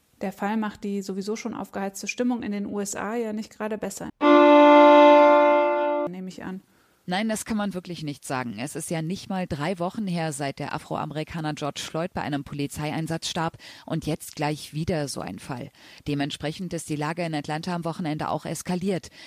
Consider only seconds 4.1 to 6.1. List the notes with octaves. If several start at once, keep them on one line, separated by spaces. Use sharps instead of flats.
D4 F4